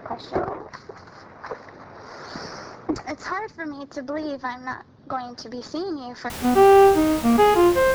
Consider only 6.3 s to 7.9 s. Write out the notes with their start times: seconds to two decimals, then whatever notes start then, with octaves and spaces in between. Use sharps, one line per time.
6.43 B3
6.56 G4
6.96 D#4
7.24 A#3
7.38 G#4
7.56 F4
7.76 C5